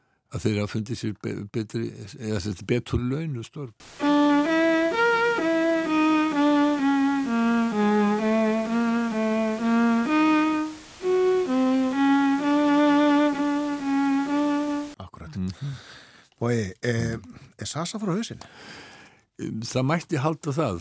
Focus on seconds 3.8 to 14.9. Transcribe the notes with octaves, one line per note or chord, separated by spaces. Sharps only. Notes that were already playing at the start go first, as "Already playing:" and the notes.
D4
E4
A#4
E4
D#4
D4
C#4
A#3
G#3
A3
A#3
A3
A#3
D#4
F#4
C4
C#4
D4
D4
C#4
D4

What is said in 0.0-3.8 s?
að þeir hafa fundið sér betri, eða betur launu störf.